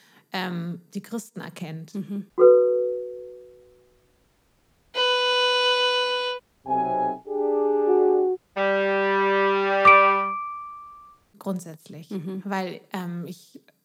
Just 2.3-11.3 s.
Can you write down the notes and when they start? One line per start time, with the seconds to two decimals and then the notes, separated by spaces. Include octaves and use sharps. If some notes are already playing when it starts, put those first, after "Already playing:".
2.38 F#4 A4 B4
4.96 B4
6.66 B1 C3 G#5
7.27 D4 G4 G#4
7.88 F#4
8.57 G3
9.85 D6 D7